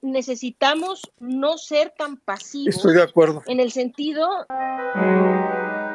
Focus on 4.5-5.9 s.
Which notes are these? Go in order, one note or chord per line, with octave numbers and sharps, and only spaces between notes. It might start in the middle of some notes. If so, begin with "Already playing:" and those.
Already playing: C4
D#5
B4
F#3 G#3 D#4
G4
D#5
B4
D#4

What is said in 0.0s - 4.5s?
necesitamos no ser tan pasivos Estoy de acuerdo. en el sentido